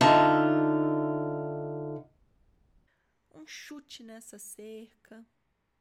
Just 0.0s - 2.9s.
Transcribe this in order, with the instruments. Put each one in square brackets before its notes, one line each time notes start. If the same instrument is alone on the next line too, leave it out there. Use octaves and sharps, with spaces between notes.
[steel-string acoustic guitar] D3 D#4 F4 E5 A5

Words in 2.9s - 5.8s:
um chute nessa cerca,